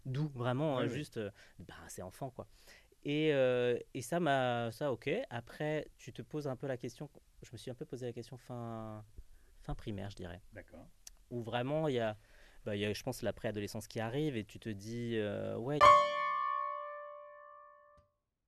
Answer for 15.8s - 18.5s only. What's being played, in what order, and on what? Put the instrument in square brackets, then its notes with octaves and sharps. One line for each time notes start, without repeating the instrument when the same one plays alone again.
[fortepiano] D5 C6 C#6